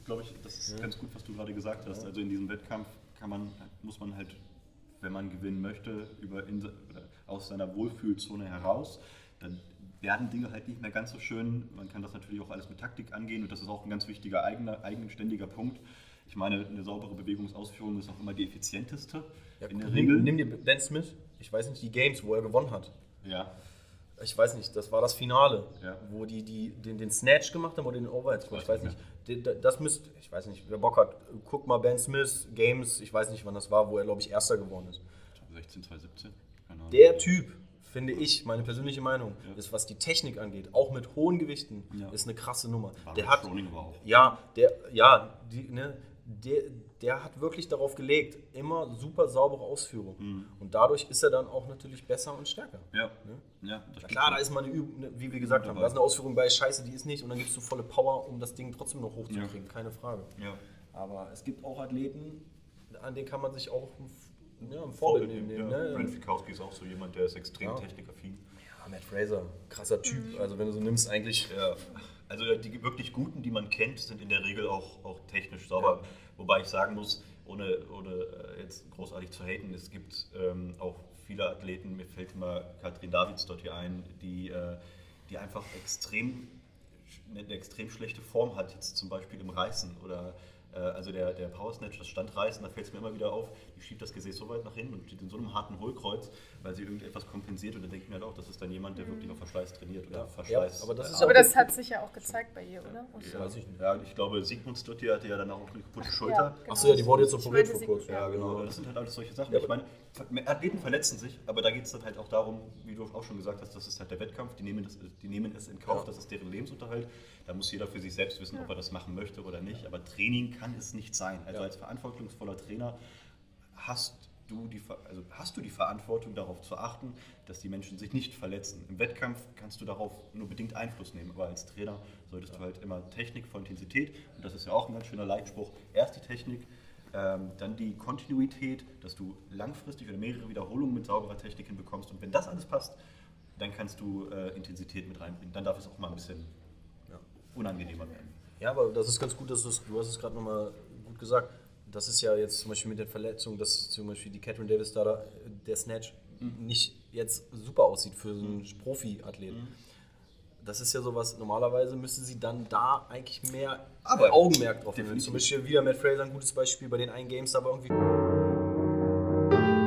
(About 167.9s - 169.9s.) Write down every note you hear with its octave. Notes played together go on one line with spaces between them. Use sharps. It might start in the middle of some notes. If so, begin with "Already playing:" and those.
Already playing: F#2 D#3 F#3 A4
F#2
D#3 F#3
F#2
D#3 F#3
F#2
D#3 F#3
A2 G4